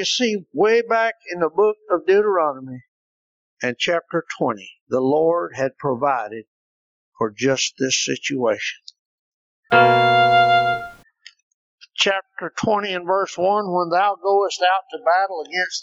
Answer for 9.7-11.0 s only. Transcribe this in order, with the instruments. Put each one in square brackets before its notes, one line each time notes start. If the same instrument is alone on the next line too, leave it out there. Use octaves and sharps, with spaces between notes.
[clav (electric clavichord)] B2 A#3 [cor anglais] F5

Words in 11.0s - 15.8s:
Chapter 20 and verse 1 When thou goest out to battle against